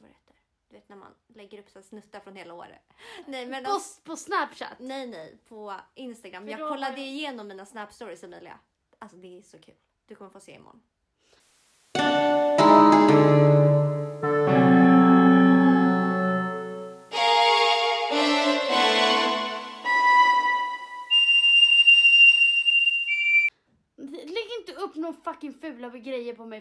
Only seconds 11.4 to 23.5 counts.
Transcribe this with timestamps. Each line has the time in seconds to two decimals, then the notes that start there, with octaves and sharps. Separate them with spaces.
11.95 D4 F#5
12.58 G#3 D#4 E4
12.92 G#4
13.08 D3
14.23 D3 A4
14.47 C3 F#3 G3 C4 G#5
17.13 G#4 A#4 F5 C#6
18.13 D4 C5 C#5 E5
18.69 A3 B3 E4 F#5 C6 C#6
19.85 B5
21.11 F7
23.08 D7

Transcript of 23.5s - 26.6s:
Lägg inte upp någon fucking fula grejer på mig